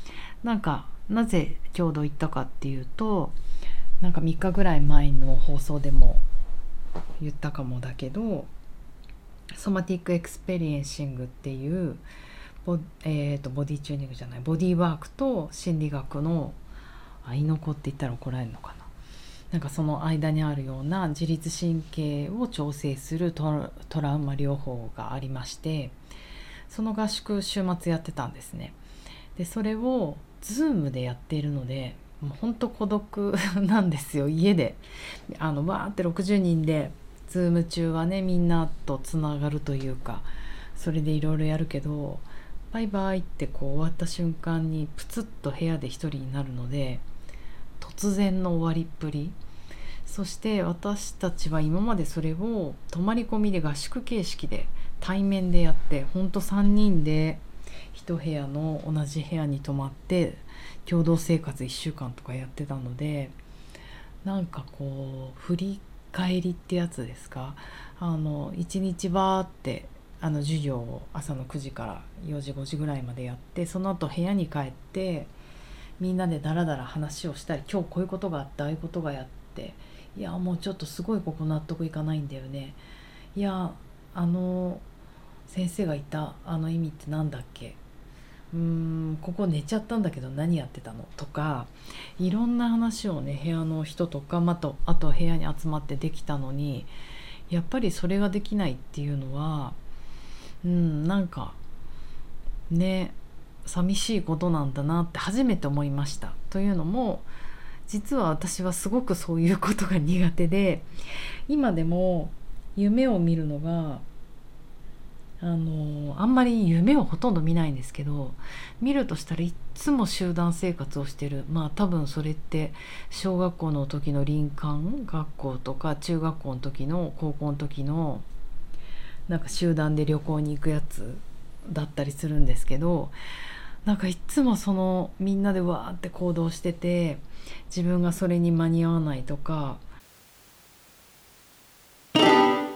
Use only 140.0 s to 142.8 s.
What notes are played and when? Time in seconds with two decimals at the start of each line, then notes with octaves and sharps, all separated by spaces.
142.16 D#4
142.19 A4
142.22 G4
142.26 D4
142.29 B3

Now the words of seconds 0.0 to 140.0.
なんかなぜ経堂行ったかっていうと なんか3日ぐらい前の放送でも 言ったかもだけど Somatic Experiencing っていう ボ,、えーと、ボディチューニングじゃないボディーワークと心理学のあいの子って言ったら怒られるのかな。なんかその間にあるような自律神経を調整するトラウマ療法がありましてその合宿週末やってたんですね。でそれを Zoom でやっているのでもうほんと孤独 なんですよ家で あのわーって60人で Zoom 中はねみんなとつながるというか それでいろいろやるけどバイバイってこう終わった瞬間にプツッと部屋で一人になるので突然の終わりっぷり。そして私たちは今までそれを泊まり込みで合宿形式で 対面でやってほんと3人で 1部屋の同じ部屋に泊まって 共同生活1週間とかやってたので なんかこう振り返りってやつですか？あの1日バーって あの授業を朝の9時から4時5時ぐらいまでやってその後部屋に帰って みんなでダラダラ話をしたり今日こういうことがあってああいうことがやっていやもうちょっとすごいここ納得いかないんだよね。いやあの先生が言ったあの意味って何だっけ？うーんここ寝ちゃったんだけど何やってたの？とかいろんな話をね部屋の人とかまたあと部屋に集まってできたのにやっぱりそれができないっていうのはうんなんかね寂しいことなんだなって初めて思いました。というのも実は私はすごくそういうことが苦手で今でも夢を見るのがあのあんまり夢をほとんど見ないんですけど見るとしたらいっつも集団生活をしてる。まあ多分それって小学校の時の林間学校とか中学校の時の高校の時のなんか集団で旅行に行くやつだったりするんですけどなんかいつもそのみんなでわーって行動してて自分がそれに間に合わないとか